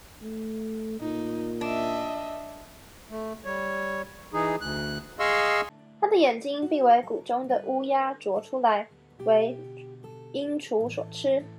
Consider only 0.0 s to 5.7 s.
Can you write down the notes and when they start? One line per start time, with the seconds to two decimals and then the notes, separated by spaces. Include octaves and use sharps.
0.22 A3
1.01 A#2 D#4
1.61 D4 D#5 E5
3.11 A3
3.45 G3 C#5
4.33 E3 D#4 G#4
4.61 D2 F#6
5.19 G#4 D#5 F5 C6 C#6 E6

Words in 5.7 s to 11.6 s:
他的眼睛必为谷中的乌鸦啄出来，为鹰雏所吃。